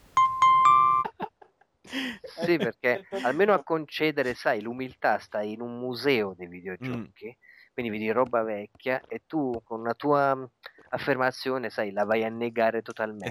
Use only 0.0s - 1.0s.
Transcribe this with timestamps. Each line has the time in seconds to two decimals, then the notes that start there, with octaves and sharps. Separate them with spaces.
0.17 C6
0.42 C6
0.65 D6